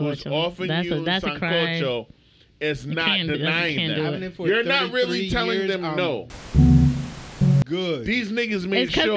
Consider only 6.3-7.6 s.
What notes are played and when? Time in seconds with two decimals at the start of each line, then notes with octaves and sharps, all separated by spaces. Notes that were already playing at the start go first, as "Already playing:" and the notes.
6.54 D2 C#3 E3 B3
7.41 C#3 F#3